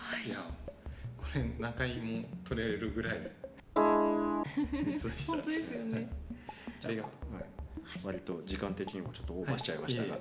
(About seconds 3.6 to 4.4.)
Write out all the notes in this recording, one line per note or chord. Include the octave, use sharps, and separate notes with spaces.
G#3 D4 E4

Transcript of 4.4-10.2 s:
ミスでした。本当ですよね。ありがとう。はい。割と時間的にもちょっとオーバーしちゃいましたが、はい。